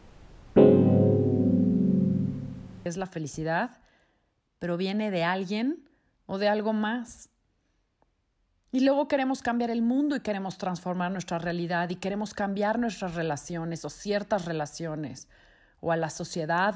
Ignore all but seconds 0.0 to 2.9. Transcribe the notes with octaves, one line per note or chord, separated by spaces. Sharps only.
G#2 C#3 F#3 G#3 B3 C4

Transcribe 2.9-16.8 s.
es la felicidad, proviene de alguien o de algo más. Y luego queremos cambiar el mundo y queremos transformar nuestra realidad y queremos cambiar nuestras relaciones o ciertas relaciones, o a la sociedad